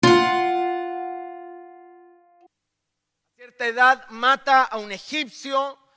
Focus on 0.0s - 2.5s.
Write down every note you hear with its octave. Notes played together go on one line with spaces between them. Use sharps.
F4 F#5